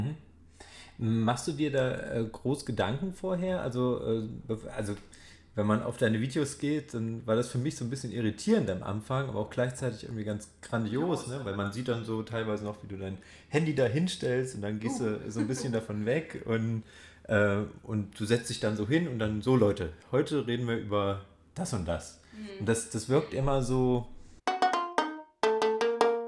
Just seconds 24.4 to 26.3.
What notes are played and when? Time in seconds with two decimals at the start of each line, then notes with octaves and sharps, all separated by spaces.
24.47 F#4
24.62 F#4
24.73 F4
24.98 D#4
25.43 A3
25.62 A3
25.81 A#3
26.01 A#3